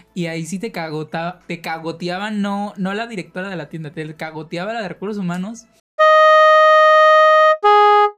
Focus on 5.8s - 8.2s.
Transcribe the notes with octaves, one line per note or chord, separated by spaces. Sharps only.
D#5
G#4